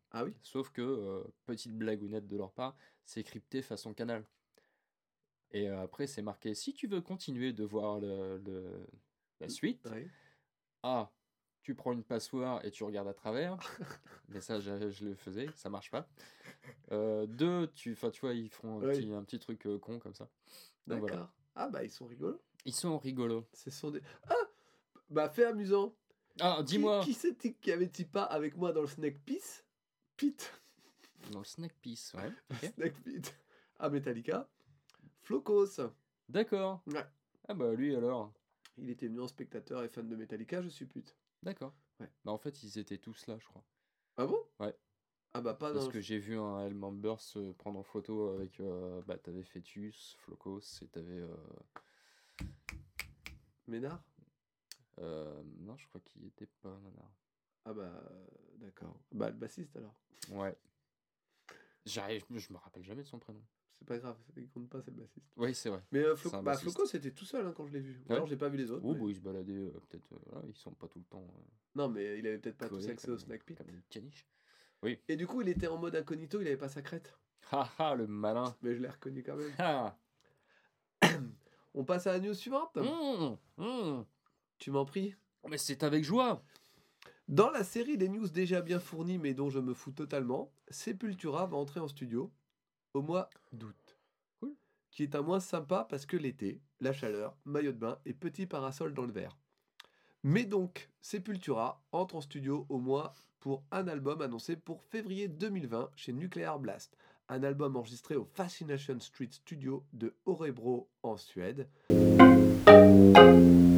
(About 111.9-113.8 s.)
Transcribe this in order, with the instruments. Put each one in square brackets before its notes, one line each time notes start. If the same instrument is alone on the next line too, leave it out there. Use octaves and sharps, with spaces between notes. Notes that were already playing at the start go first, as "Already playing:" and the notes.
Already playing: [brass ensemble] F2 G#2
[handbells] C4 F4 C5 F5
[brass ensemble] G2 [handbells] G#4 D#5 G5
[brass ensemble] F2 [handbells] G#4 C5 F5 G#5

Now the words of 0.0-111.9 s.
Ah oui? Sauf que, euh, petite blagounette de leur part, c'est crypté façon canal. Et euh, après, c'est marqué si tu veux continuer de voir le, le- la suite, Oui. A, tu prends une passoire et tu regardes à travers. Mais ça, je, je le faisais, ça marche pas. Euh, deux, tu, enfin, tu vois, ils font un, Oui. petit, un petit truc euh, con comme ça. D'accord. voilà. Ah, bah, ils sont rigolos. Ils sont rigolos. Ce sont des. Ah Bah, fait amusant. Ah, Qui- dis-moi Qui, c'était qui avait-il pas avec moi dans le Snack Peace Pete. Dans le snack piece, ouais. Snack Pete. À Metallica. Flocos. D'accord. Ouais. Ah bah lui alors. Il était venu en spectateur et fan de Metallica, je suis pute. D'accord. Ouais. Bah en fait, ils étaient tous là, je crois. Ah bon? Ouais. Ah bah pas Parce dans... que j'ai vu un L Member se prendre en photo avec. euh, bah, t'avais Fetus, Flocos et t'avais. Euh, Ménard? Euh, non, je crois qu'il était pas nanar. Ah bah, d'accord. Bah, le bassiste alors. Ouais. J'arrive, je me rappelle jamais de son prénom. C'est pas grave, il compte pas, c'est le bassiste. Oui, c'est vrai. Mais euh, C'est Flo- un bah, bassiste. Floco, c'était tout seul hein, quand je l'ai vu. Ou Ouais. Alors, j'ai pas vu les autres. Oh, mais- bon, ils se baladaient euh, peut-être. euh, voilà, ils sont pas tout le temps. euh, Non, mais il avait peut-être pas tous accès au snack pit. Comme caniches. Et du coup, il était en mode incognito, il avait pas sa crête. Ha ha, le malin. Mais je l'ai reconnu quand même. Ah. On passe à la news suivante. Mmh, mmh. Tu m'en pries. Mais c'est avec joie. Dans la série des news déjà bien fournies mais dont je me fous totalement, Sepultura va entrer en studio au mois d'août. Cool. Qui est un mois sympa parce que l'été, la chaleur, maillot de bain et petit parasol dans le verre. Mais donc, Sepultura entre en studio au mois pour un album annoncé pour février 2020 chez Nuclear Blast. Un album enregistré au Fascination Street Studio de Örebro en Suède,